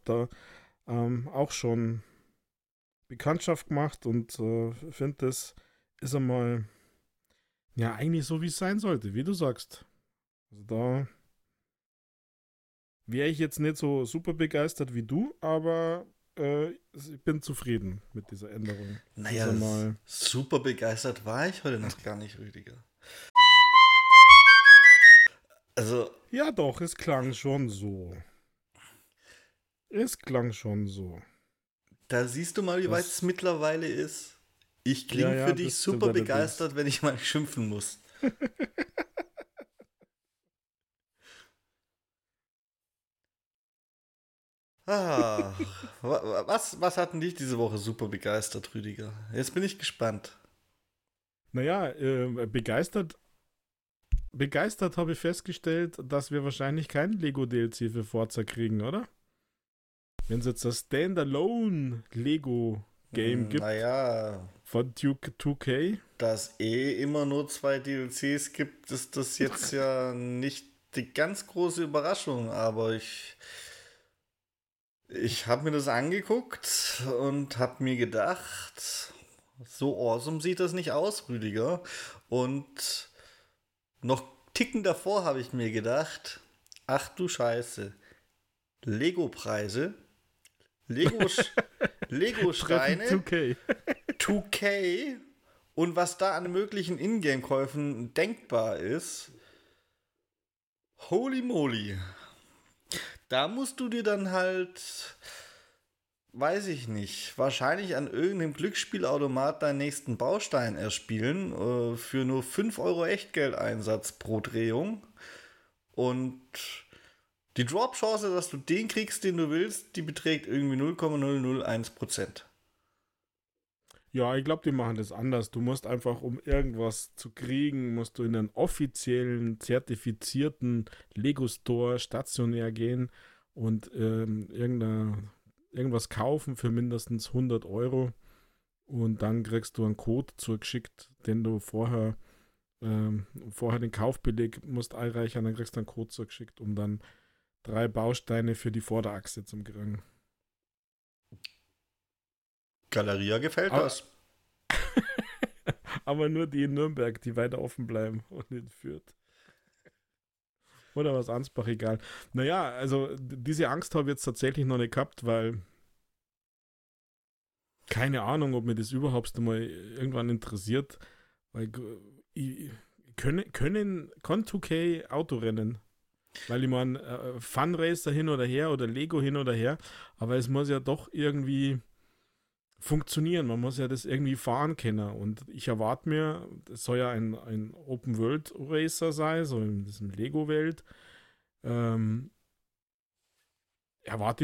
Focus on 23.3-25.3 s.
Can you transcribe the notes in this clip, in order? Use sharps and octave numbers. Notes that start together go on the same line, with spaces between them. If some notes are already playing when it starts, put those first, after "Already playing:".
B5
C6
C6
C#6
G6
G#6
B6
A#6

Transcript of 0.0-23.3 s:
da ähm, auch schon Bekanntschaft gemacht und äh, finde, das ist einmal ja eigentlich so, wie es sein sollte, wie du sagst. Also da wäre ich jetzt nicht so super begeistert wie du, aber äh, ich bin zufrieden mit dieser Änderung. Naja, mal... super begeistert war ich heute noch gar nicht, Rüdiger.